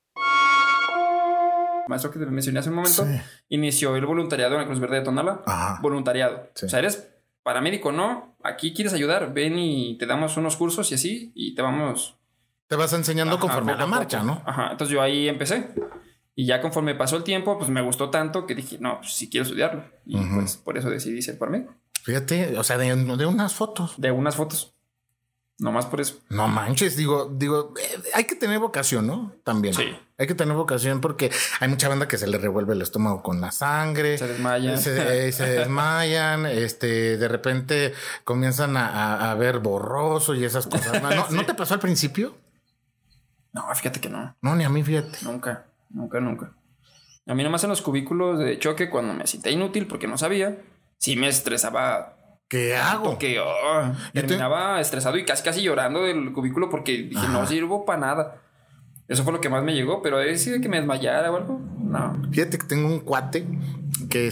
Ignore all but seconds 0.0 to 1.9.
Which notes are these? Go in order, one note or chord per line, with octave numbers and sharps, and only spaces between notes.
C#6 F6
F4